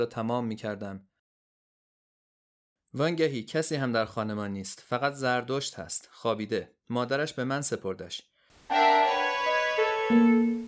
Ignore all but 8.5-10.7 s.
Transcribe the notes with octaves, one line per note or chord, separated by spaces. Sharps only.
D4 A#4 E5 F#5 G5 A5
B4 C#5
D#5
A4
A#3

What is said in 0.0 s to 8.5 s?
را تمام می کردم. وانگهی کسی هم در خانمان نیست فقط زردشت هست خوابیده مادرش به من سپردش